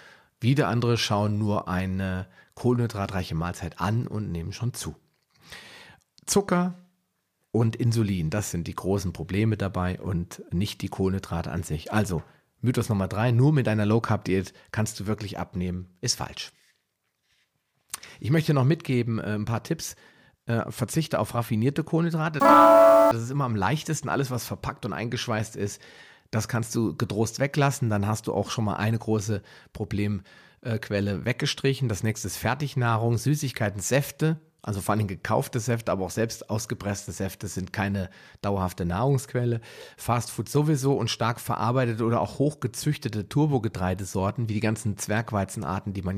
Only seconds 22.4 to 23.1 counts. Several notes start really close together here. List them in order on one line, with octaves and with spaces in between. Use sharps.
C#4 E4 D4